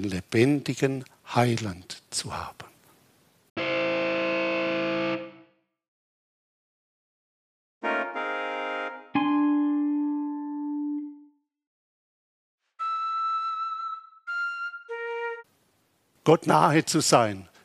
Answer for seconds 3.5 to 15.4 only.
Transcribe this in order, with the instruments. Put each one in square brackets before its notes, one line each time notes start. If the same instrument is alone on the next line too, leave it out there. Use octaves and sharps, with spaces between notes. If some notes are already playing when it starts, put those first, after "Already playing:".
[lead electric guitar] E4 C5
[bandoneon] A3 A#3 C#4 D#4 F4 A#4
C4 D#4 G#4 A#4 F5
[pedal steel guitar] D4 G#5 C6
[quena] E6
F6
A#4